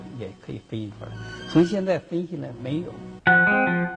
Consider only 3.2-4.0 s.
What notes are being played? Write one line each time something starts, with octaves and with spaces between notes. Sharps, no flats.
F3 F#5
G#3 C4
F3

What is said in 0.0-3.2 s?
也可以分析出来。从现在分析呢，没有。